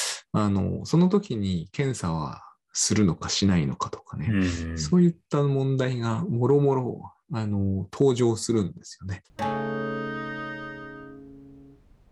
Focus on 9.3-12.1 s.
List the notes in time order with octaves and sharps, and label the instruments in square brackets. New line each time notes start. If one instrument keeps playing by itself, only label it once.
[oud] C#3 A3 [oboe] D#4 [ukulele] C#5 G#5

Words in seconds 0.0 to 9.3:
あの、その時に検査はするのかしないのかとかね、うん、そういった問題がもろもろ、あの、登場するんですよね。